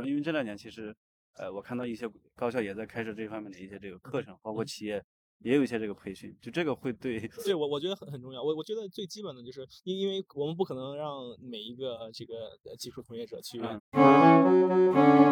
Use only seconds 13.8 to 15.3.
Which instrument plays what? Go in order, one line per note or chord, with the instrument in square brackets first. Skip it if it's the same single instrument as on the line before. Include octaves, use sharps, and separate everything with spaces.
[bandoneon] D3 [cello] C#4
[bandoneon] C#3
D3
E3
F#3
F#3
[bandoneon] D3 [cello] C#4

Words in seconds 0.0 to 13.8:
因为这两年其实，呃，我看到一些高校也在开设这方面的一些这个课程，包括企业也有一些这个培训，就这个会对对 我我觉得很很重要。我我觉得最基本的就是因因为我们不可能让每一个这个呃技术从业者去嗯。